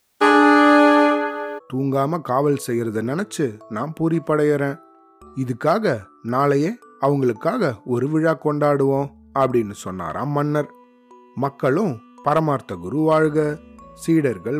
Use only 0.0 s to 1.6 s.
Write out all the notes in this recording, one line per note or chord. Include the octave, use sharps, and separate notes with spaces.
D4 G#4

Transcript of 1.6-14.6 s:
தூங்காம காவல் செய்யறத நினைச்சு நான் பூரிப்படையறேன் இதுக்காக நாளையே அவங்களுக்காக ஒரு விழா கொண்டாடுவோம் அப்படின்னு சொன்னாராம் மன்னர். மக்களும் பரமார்த்த குரு வாழ்க சீடர்கள்